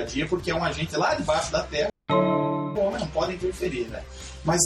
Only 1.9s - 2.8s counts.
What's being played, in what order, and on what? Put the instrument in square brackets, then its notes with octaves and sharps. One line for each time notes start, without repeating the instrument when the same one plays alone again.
[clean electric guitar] D3 [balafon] F#3 C#5 [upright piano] E4 A4 [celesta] A5 C6